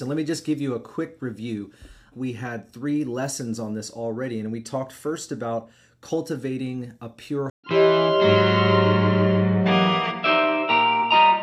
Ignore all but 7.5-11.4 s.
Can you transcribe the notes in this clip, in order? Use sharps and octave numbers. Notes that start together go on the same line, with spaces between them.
E3 G4 C#5 D#5 C6 F6
G#2 F#3
E3 A#3 F#5 D#6
D#4 G4 C5 D5 E5
A#2 G4 A#4
G3 F4 D#5 A#5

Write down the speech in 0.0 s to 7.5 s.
And let me just give you a quick review. We had three lessons on this already, and we talked first about cultivating a pure